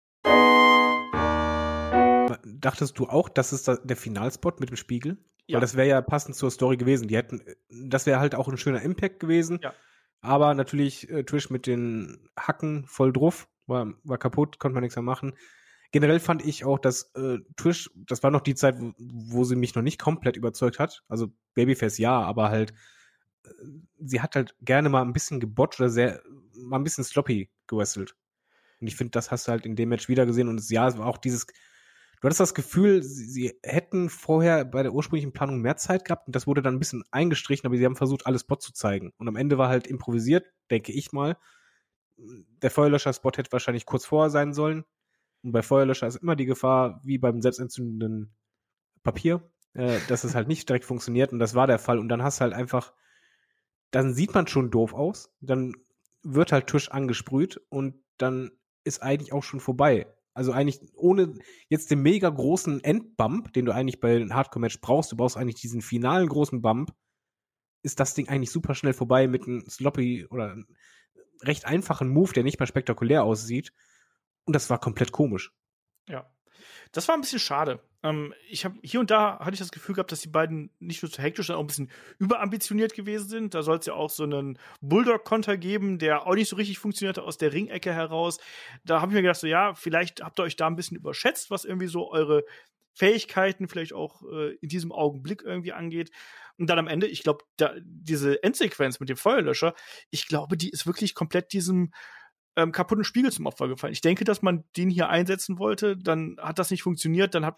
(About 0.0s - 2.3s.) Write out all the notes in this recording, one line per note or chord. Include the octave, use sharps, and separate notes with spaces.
B3 D#4 G#4 C6
D#2 D5
B3 F#4